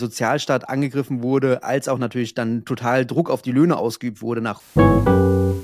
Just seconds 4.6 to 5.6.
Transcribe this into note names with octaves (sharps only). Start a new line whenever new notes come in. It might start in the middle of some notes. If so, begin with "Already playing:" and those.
G1 G#2 E3 B3 C#5 C#6
F#2 G4 B4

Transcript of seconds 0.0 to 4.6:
Sozialstaat angegriffen wurde, als auch natürlich dann total Druck auf die Löhne ausgeübt wurde nach